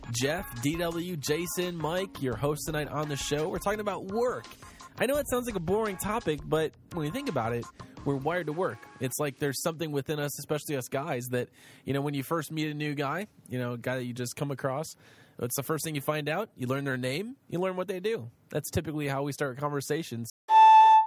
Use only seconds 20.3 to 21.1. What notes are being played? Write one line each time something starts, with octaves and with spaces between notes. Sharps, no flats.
A5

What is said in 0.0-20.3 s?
Jeff, DW, Jason, Mike, your host tonight on the show. We're talking about work. I know it sounds like a boring topic, but when you think about it, we're wired to work. It's like there's something within us, especially us guys, that, you know, when you first meet a new guy, you know, a guy that you just come across, it's the first thing you find out. You learn their name, you learn what they do. That's typically how we start conversations.